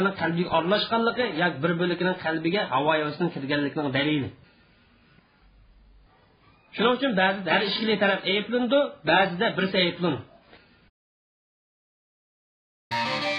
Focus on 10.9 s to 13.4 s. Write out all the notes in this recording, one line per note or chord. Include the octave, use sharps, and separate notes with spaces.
A#2 A#5
A2 D3 C5
D4 D5 G5